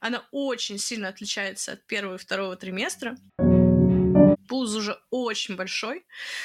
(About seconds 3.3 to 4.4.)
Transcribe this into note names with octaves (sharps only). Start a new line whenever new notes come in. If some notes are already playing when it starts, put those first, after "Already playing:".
E2 B2 F#3 C#5
D2 C#3 F#3
D3 G3 D4 D5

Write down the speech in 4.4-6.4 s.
Пуз уже очень большой.